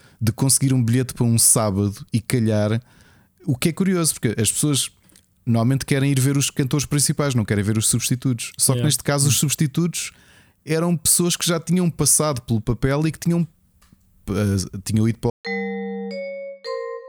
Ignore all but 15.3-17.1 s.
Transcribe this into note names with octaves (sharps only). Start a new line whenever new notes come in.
G3 A#4
C#5
A#4 C5 C6